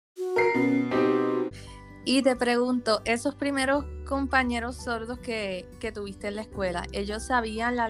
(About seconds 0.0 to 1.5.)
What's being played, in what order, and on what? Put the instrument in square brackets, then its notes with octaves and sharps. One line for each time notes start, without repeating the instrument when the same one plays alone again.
[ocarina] F#4
[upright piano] A#4 C7
[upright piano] B2 [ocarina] C#4
[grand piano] C4 D#4 G4 [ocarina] F#4